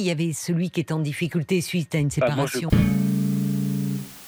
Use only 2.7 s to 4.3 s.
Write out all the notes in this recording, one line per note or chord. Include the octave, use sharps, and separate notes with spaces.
C#3 G3 A3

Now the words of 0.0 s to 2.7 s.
Il y avait celui qui est en difficulté suite à une Bah, moi, je le séparation.